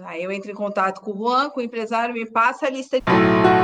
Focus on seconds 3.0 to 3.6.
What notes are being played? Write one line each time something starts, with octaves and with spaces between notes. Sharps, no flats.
B1 A2 F#3 A3
F#4